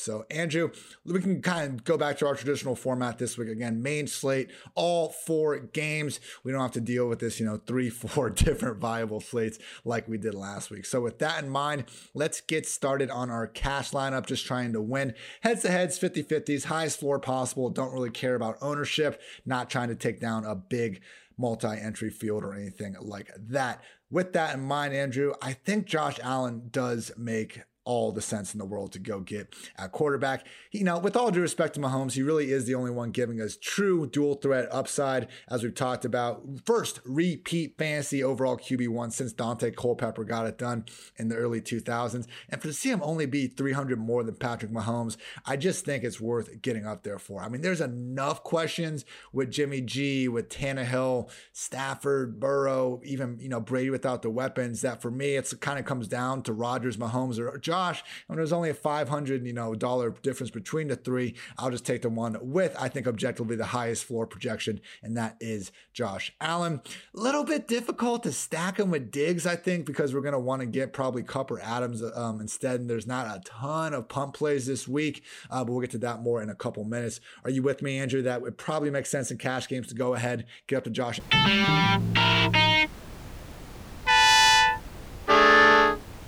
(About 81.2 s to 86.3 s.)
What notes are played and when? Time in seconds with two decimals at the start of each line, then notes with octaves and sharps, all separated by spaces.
81.33 B1 D3 F#3 A4
81.46 G3 G#3
81.67 D#3 D4
81.84 A2 F3
82.17 E4 A#4
82.55 D#4
84.08 B4 A5
85.29 A3 D4 G#4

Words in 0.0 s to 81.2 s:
So, Andrew, we can kind of go back to our traditional format this week. Again, main slate, all four games. We don't have to deal with this, you know, three, four different viable slates like we did last week. So, with that in mind, let's get started on our cash lineup, just trying to win heads to heads, 50 50s, highest floor possible. Don't really care about ownership, not trying to take down a big multi entry field or anything like that. With that in mind, Andrew, I think Josh Allen does make all the sense in the world to go get at quarterback. You know, with all due respect to Mahomes, he really is the only one giving us true dual threat upside, as we've talked about. First, repeat fantasy overall QB1 since Daunte Culpepper got it done in the early 2000s. And for to see him only be 300 more than Patrick Mahomes, I just think it's worth getting up there for. I mean, there's enough questions with Jimmy G, with Tannehill, Stafford, Burrow, even, you know, Brady without the weapons that for me, it's kind of comes down to Rodgers, Mahomes, or Josh, when there's only a 500, you know, dollar difference between the three, I'll just take the one with, I think, objectively the highest floor projection, and that is Josh Allen. A little bit difficult to stack him with Diggs, I think, because we're going to want to get probably Kupp or Adams um, instead. And there's not a ton of pump plays this week, uh, but we'll get to that more in a couple minutes. Are you with me, Andrew? That would probably make sense in cash games to go ahead, get up to Josh